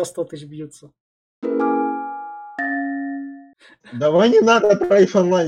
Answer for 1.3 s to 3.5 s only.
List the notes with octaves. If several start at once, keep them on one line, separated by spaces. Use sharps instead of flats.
A#3 C#4 E4 G#4 A#4 B4
G#5 D6 F6
C#4 F5 A6 A#6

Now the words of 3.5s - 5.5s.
Давай не надо про их онлайн.